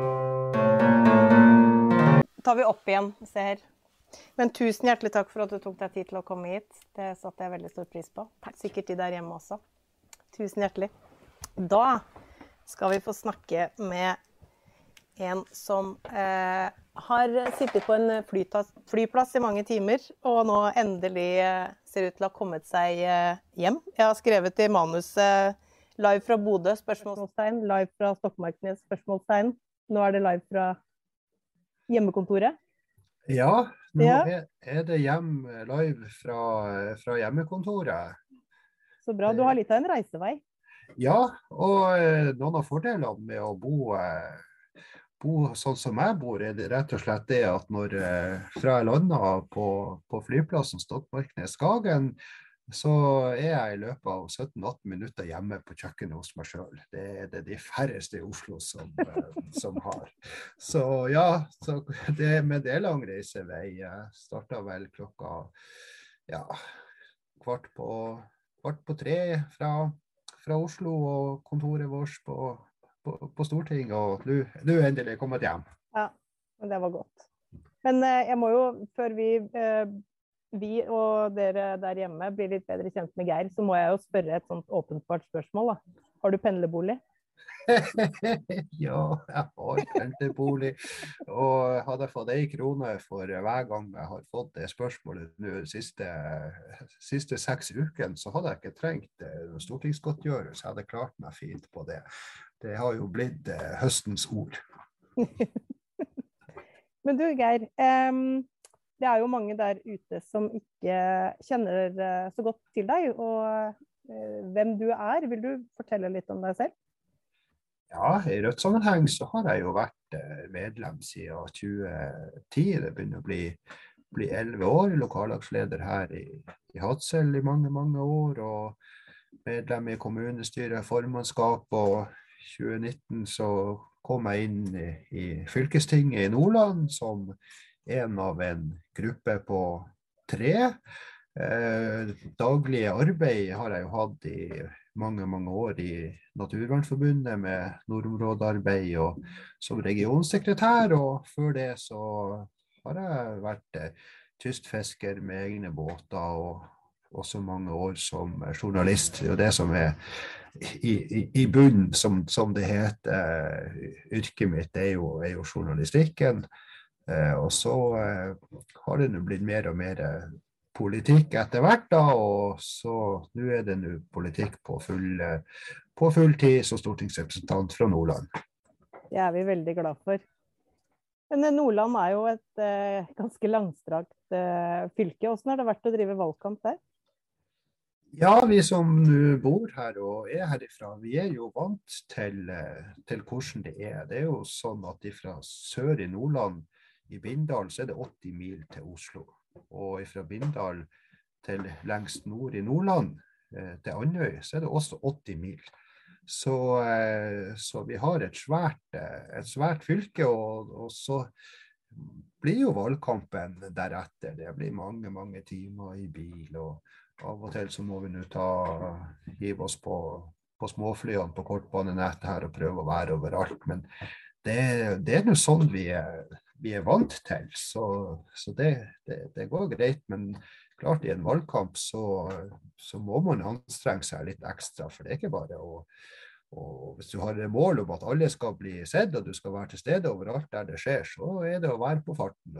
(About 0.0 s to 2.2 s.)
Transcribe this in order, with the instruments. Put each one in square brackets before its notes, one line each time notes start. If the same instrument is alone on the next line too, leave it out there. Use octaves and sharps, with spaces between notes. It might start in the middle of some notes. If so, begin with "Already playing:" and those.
Already playing: [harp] C3
A2
A#2
A2
A#2
F3
D#3
C#3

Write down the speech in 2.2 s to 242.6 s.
tar vi opp igjen. Se her. Men tusen hjertelig takk for at du tok deg tid til å komme hit. Det satte jeg veldig stor pris på. Takk. Sikkert de der hjemme også. Tusen hjertelig. Da skal vi få snakke med en som eh, har sittet på en flyplass i mange timer, og nå endelig eh, ser ut til å ha kommet seg eh, hjem. Jeg har skrevet i manuset live fra Bodø, spørsmålstegn. Live fra Stokmarknes, spørsmålstegn. Nå er det live fra hjemmekontoret. Ja, nå ja. er det hjem live fra, fra hjemmekontoret. Så bra. Du har litt av en reisevei. Ja, og noen av fordelene med å bo bo sånn som jeg bor, er det rett og slett det at når eh, fra jeg landa på, på, flyplassen Stokmarknes-Skagen, så er jeg i løpet av 17-18 minutter hjemme på kjøkkenet hos meg sjøl. Det er det de færreste i Oslo som, eh, som har. Så ja, så det, men det er lang reisevei. Starta vel klokka ja, kvart på, kvart på tre fra, fra Oslo og kontoret vårt på på, på Stortinget, og du endelig kommet hjem. Ja, det var godt. Men eh, jeg må jo, før vi, eh, vi og dere der hjemme blir litt bedre kjent med Geir, så må jeg jo spørre et sånt åpenbart spørsmål. da. Har du pendlerbolig? ja, jeg har pendlerbolig. Og hadde jeg fått ei krone for hver gang jeg har fått det spørsmålet de siste, siste seks ukene, så hadde jeg ikke trengt eh, stortingsgodtgjørelse. Jeg hadde klart meg fint på det. Det har jo blitt eh, høstens ord. Men du Geir, um, det er jo mange der ute som ikke kjenner eh, så godt til deg og uh, hvem du er. Vil du fortelle litt om deg selv? Ja, i Rødt-sammenheng så har jeg jo vært medlem siden 2010. Det begynner å bli elleve år. Lokallagsleder her i, i Hadsel i mange, mange år. Og medlem i kommunestyret, formannskap og 2019 så kom jeg inn i, i fylkestinget i Nordland som en av en gruppe på tre. Eh, daglige arbeid har jeg jo hatt i mange mange år i Naturvernforbundet med nordområdearbeid og som regionsekretær. Og før det så har jeg vært eh, kystfisker med egne båter og også mange år som journalist. Det er jo det som er i, i, i bunnen, som, som, det heter. Yrket mitt er jo, er jo journalistikken. Eh, og så eh, har det blitt mer og mer eh, politikk etter hvert, da, og så nå er det nå politikk på full, på full tid som stortingsrepresentant fra Nordland. Det er vi veldig glad for. Men eh, Nordland er jo et eh, ganske langstrakt eh, fylke. Hvordan har det vært å drive valgkamp der? Ja, vi som nå bor her og er herifra, vi er jo vant til, eh, til hvordan det er. Det er jo sånn at fra sør i Nordland, i Bindal, så er det 80 mil til Oslo. Og fra Bindal til lengst nord i Nordland, eh, til Andøy, så er det også 80 mil. Så, eh, så vi har et svært, eh, et svært fylke, og, og, så blir jo valgkampen deretter. Det blir mange, mange timer i bil. og av og til så må vi nå ta hive oss på, på småflyene på kortbanenettet her og prøve å være overalt. Men det, det er nå sånn vi er, vi er, vant til. Så, så det, det, det, går greit. Men klart i en valgkamp så, så, må man anstrenge seg litt ekstra. For det er ikke bare å og Hvis du har mål om at alle skal bli sett og du skal være til stede overalt der det skjer, så er det å være på farten.